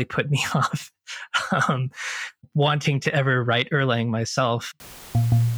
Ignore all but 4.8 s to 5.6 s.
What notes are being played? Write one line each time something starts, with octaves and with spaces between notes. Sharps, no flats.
A#2
A#2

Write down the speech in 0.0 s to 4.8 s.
put me off um, wanting to ever write Erlang myself,